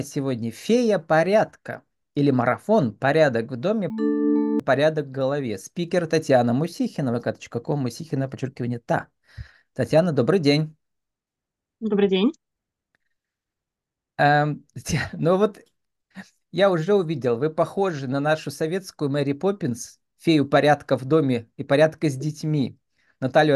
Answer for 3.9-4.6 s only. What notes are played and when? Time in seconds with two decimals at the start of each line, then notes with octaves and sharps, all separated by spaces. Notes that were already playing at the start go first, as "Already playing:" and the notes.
Already playing: A3
3.98 D4 A4
4.36 A3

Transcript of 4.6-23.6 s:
порядок в голове». Спикер Татьяна Мусихина, vk.com, Мусихина, подчеркивание «та». Татьяна, добрый день. Добрый день. Эм, ну вот я уже увидел, вы похожи на нашу советскую Мэри Поппинс, фею порядка в доме и порядка с детьми, Наталью